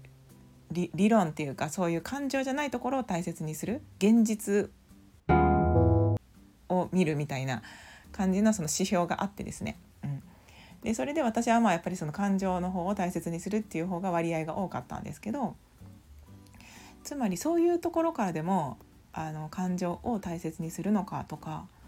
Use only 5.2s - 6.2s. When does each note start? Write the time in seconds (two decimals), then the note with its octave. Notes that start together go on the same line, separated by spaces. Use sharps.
5.29 D#2 G3 G#3 B3 C#4 F4
5.58 E2
5.75 G#2 E3